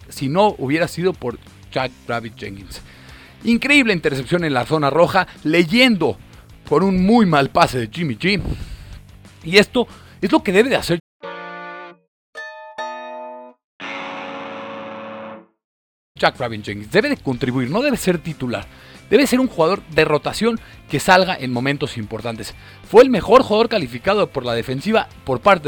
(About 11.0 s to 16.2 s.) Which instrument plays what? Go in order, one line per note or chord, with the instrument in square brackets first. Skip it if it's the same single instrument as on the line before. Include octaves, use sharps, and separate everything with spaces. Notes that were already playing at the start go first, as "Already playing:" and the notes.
[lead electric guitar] F3 [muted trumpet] D4 [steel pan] A#4 C#5
[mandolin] D#5 A5
B3 F4 D#5 A5
[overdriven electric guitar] F#2 A2